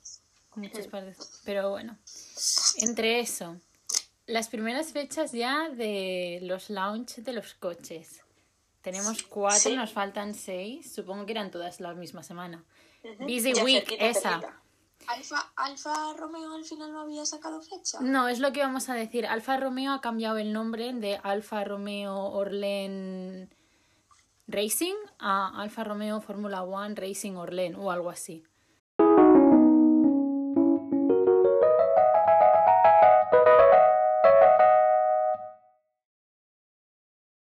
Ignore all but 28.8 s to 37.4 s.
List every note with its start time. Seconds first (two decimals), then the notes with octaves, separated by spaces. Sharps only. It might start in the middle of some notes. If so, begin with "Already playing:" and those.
28.99 E4 G#4
29.17 D#4 F#4
29.35 C#4 E4
29.52 B3 D#4
30.04 C#4
30.57 C#4 E4
30.92 C#4 E4
31.10 F#4 A#4
31.27 F#4 A#4
31.45 A#4 C#5
31.62 B4 D#5
31.79 C#5 E5
31.97 D#5 F#5
32.14 E5 G#5
32.28 E5 G#5
32.41 D#5 F#5
32.53 E5 G#5
32.67 F#5 A#5
32.84 E5 G#5
33.02 D#5 F#5
33.32 B4 D#5
33.46 B4 D#5
33.59 C#5 E5
33.72 D#5 F#5
34.24 C#5 E5
34.41 D#5 F#5
34.59 D#5 F#5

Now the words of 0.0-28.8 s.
Muchos pares. Pero bueno, entre eso, las primeras fechas ya de los launch de los coches. Tenemos cuatro, Sí. nos faltan seis. Supongo que eran todas la misma semana. Ujú. Busy Ya Week, cerquita, esa. cerquita. Alfa, Alfa Romeo al final no había sacado fecha. No, es lo que vamos a decir. Alfa Romeo ha cambiado el nombre de Alfa Romeo Orlen Racing a Alfa Romeo Fórmula One Racing Orlen o algo así.